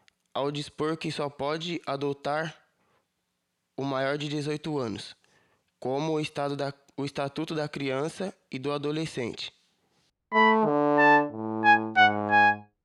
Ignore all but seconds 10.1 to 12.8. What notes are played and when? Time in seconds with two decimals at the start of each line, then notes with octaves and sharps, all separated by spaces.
10.33 A3 B5
10.66 D3
10.98 A5
11.32 A2
11.64 G#5
11.96 G#2 F#5
12.30 G#5